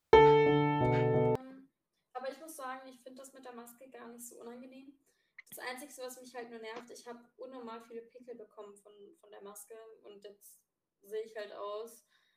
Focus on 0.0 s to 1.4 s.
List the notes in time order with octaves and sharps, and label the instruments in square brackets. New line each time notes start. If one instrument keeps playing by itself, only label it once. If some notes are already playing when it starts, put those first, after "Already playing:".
[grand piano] D3 A4
D3
B2
B2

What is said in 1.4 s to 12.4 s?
Ähm, aber ich muss sagen, ich finde das mit der Maske gar nicht so unangenehm. Das Einzige, was mich halt nur nervt, ich habe unnormal viele Pickel bekommen von, von der Maske und jetzt sehe ich halt aus